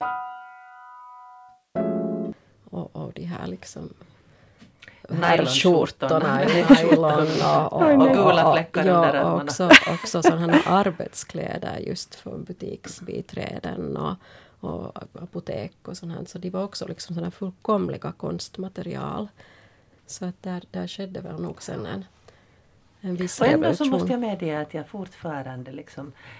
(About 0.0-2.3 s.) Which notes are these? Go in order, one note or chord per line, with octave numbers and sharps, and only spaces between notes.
F#5 B5 D#6 F6
F3 G#3 A3 C#4 F#4 E5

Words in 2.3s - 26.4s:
Och, och de här liksom herrskjortorna i nylon och, och, och, och, gula fläckar ja, under armarna. Också, också sådana arbetskläder just för butiksbiträden och, och apotek och sånt här. Så de var också liksom sådana fullkomliga konstmaterial. Så att där, där skedde väl nog sen en, en viss och ändå så måste jag medge att jag fortfarande liksom